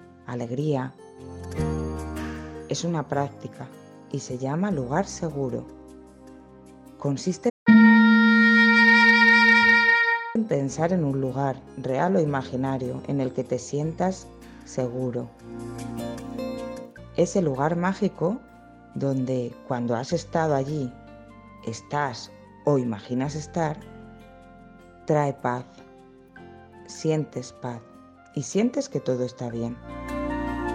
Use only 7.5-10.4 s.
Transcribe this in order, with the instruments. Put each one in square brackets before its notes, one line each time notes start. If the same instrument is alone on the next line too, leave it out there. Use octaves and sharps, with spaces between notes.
[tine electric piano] A3 [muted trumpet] A#4